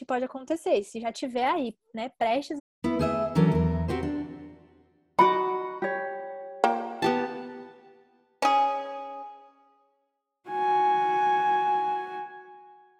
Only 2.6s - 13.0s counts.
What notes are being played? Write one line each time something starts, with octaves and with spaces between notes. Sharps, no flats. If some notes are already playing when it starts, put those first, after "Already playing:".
B3 E4
A3 G#4 E5
E3 F#3 C#4 D4 A4 A#4
E2 A#4
C4 F#4 G4 C5
D4
D#4 F#4 D#5 F#5 B5 D6
G4 C#5
A#3 F4 G5
B3 G4 A5
C#4 G#4
F#4 G#5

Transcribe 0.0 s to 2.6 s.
pode acontecer. Se já tiver aí, né, prestes